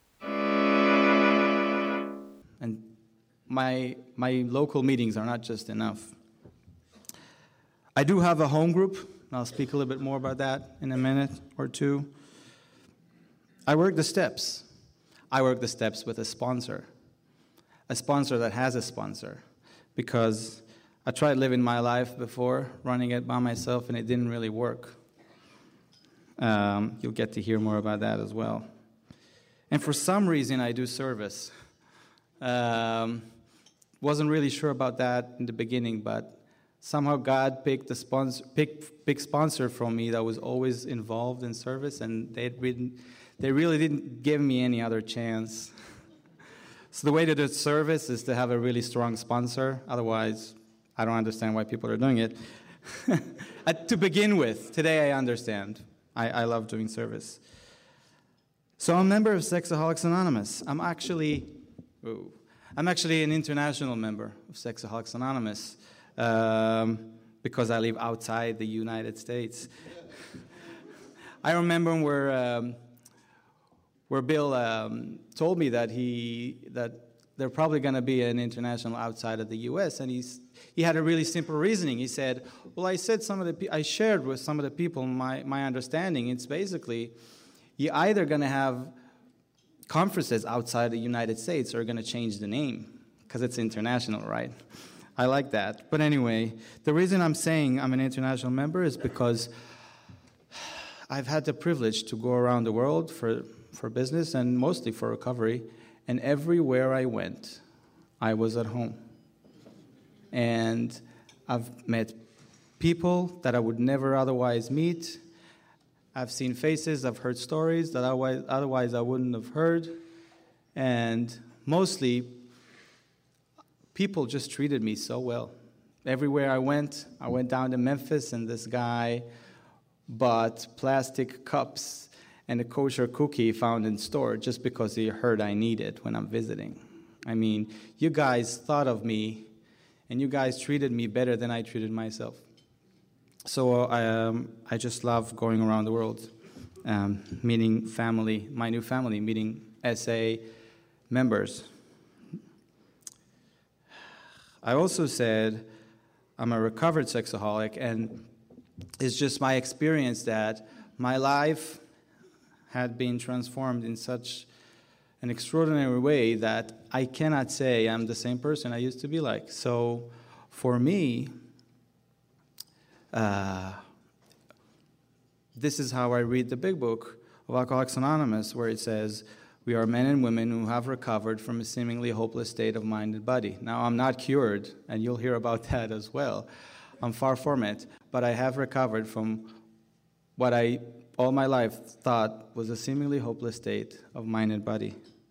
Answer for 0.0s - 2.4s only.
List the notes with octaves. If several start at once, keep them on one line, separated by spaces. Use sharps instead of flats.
G#3 C#4 F4 B4 D5 E5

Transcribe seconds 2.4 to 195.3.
and my my local meetings are not just enough. I do have a home group. I'll speak a little bit more about that in a minute or two. I work the steps. I work the steps with a sponsor, a sponsor that has a sponsor, because I tried living my life before, running it by myself, and it didn't really work. Um, you'll get to hear more about that as well. And for some reason, I do service. Um, wasn't really sure about that in the beginning, but somehow God picked the sponsor, picked, picked sponsor from me that was always involved in service, and they didn't, they really didn't give me any other chance. so the way to do service is to have a really strong sponsor. Otherwise, I don't understand why people are doing it. to begin with, today I understand. I, I love doing service. So I'm a member of Sexaholics Anonymous. I'm actually, ooh, I'm actually an international member of Sexaholics Anonymous um, because I live outside the United States. I remember where, um, where Bill um, told me that he that they're probably going to be an international outside of the U.S. And he's, he had a really simple reasoning. He said, "Well, I said some of the I shared with some of the people my my understanding. It's basically you're either going to have conferences outside the United States or going to change the name because it's international, right?" I like that. But anyway, the reason I'm saying I'm an international member is because I've had the privilege to go around the world for, for business and mostly for recovery and everywhere I went, I was at home. And I've met people that I would never otherwise meet. I've seen faces, I've heard stories that otherwise, I wouldn't have heard. And mostly, people just treated me so well. Everywhere I went, I went down to Memphis, and this guy bought plastic cups and a kosher cookie found in store just because he heard I need it when I'm visiting. I mean, you guys thought of me and you guys treated me better than I treated myself. So I, um, I just love going around the world um, meeting family, my new family, meeting SA members. I also said I'm a recovered sexaholic, and it's just my experience that my life had been transformed in such an extraordinary way that I cannot say I'm the same person I used to be like. So for me, uh, this is how I read the big book of Alcoholics Anonymous, where it says, We are men and women who have recovered from a seemingly hopeless state of mind and body. Now, I'm not cured, and you'll hear about that as well. I'm far from it, but I have recovered from what I all my life thought was a seemingly hopeless state of mind and body.